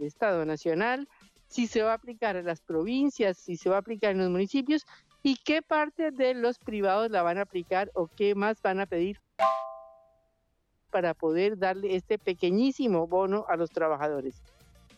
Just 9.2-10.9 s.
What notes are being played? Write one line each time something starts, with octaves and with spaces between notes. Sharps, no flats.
E5 G5 C6 D6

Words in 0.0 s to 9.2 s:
Estado Nacional, si se va a aplicar a las provincias, si se va a aplicar en los municipios y qué parte de los privados la van a aplicar o qué más van a pedir